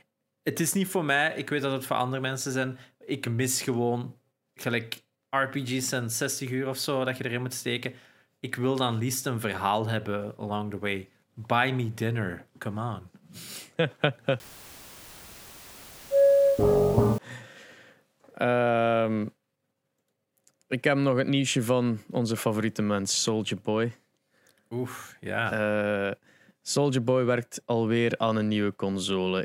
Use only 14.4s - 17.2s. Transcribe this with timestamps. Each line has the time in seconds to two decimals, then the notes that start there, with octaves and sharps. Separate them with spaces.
16.11 C#5
16.59 F#1 G2 G#4
16.97 A2 G#3 D4